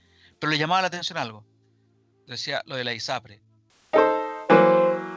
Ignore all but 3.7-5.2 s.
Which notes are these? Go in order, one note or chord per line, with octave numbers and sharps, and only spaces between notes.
D#4 A4 C5
E3 F#3 A#3 C5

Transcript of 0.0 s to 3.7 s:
pero le llamaba la atención algo. Decía lo de la ISAPRE,